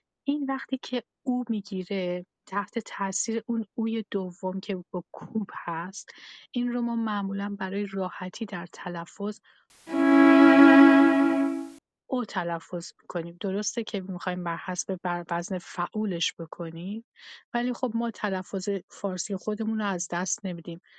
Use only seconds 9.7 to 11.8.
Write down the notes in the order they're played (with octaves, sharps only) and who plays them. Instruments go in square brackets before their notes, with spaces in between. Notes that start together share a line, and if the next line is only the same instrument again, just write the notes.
[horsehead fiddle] C#4 E4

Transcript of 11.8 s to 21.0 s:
او تلفظ می‌کنیم. درسته که می‌خوایم بر حسب بر وزن فعولش بکنیم ولی خب ما تلفظ فارسی خودمون رو از دست نمیدیم.